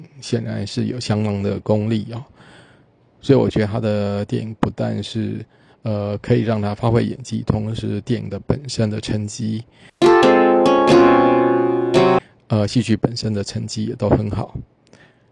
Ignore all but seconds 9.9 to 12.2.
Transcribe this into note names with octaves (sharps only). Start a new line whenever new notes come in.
F4 G4 A4
G#3 C4 A4
C#4
B2 C4 C#4 F4
C3 F#3 C4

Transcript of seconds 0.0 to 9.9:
显然是有相当的功力哦。所以我觉得他的电影不但是呃可以让他发挥演技，同时电影的本身的成绩，